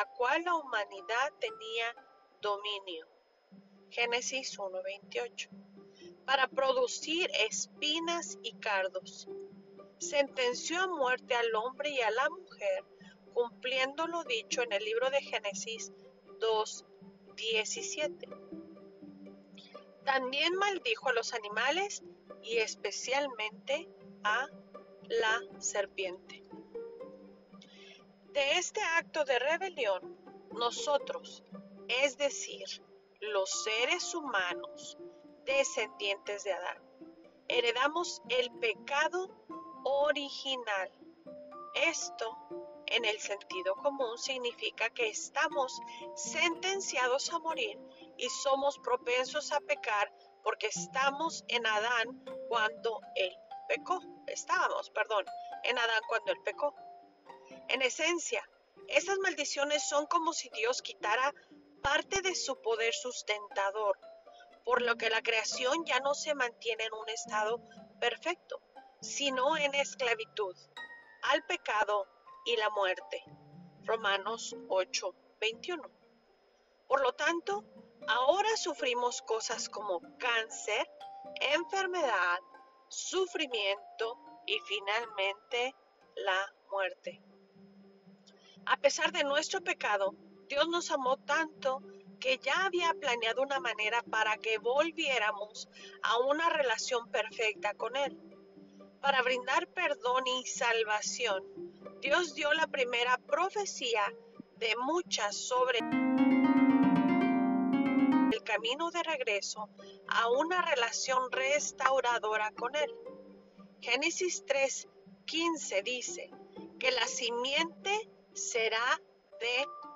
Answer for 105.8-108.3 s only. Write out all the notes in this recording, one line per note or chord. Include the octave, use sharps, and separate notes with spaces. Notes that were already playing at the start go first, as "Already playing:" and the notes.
Already playing: A#3 D#4
C4
C#4
F4
D#4
C4
A#3
G3
G3
F4
G4
C#4
C4
C#4
D#4